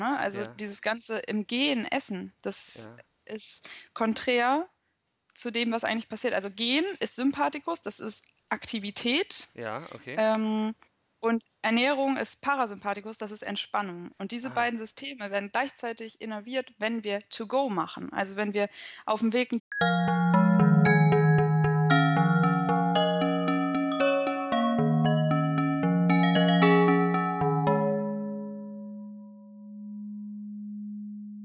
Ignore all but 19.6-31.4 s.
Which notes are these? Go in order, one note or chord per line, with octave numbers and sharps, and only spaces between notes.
G#6
F3 F5 F6
F3
G#3
D#3
D#3 G#5 G#6
D#3
D#3
D#3
C#4 F5 F6
F3
C#4
F3
F3 D#5 D#6
C#4
C#4
C#4
D#6
C#4 C#5 C#6
C#4
A#3 F5
D#3
D#3 D#5
C#4
C#4
F3
C#4 G#5
F5
F3 D#5
F5
C#4 G#4 G#5
C#4
C#4
D#3
G#3